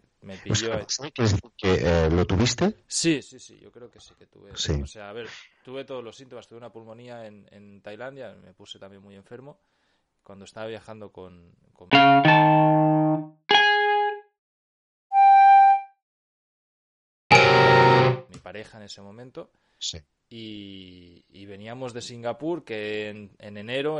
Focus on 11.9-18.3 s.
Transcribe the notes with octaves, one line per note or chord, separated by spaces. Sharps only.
C#3 F5
D#3 A5
G#4 G#5
G5
C3 F#3 A#4 G#5 A#5 D7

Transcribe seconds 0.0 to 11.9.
me pilló. Pues, ¿Que, que eh, lo tuviste? Sí, sí, sí, yo creo que sí que tuve. Sí. O sea, a ver, tuve todos los síntomas. Tuve una pulmonía en, en Tailandia, me puse también muy enfermo cuando estaba viajando con, con